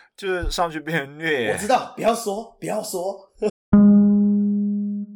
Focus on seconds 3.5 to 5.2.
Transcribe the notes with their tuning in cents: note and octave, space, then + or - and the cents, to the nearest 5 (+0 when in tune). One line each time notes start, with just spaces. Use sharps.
G#3 -25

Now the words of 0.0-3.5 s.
就是上去变虐。我知道，不要说，不要说，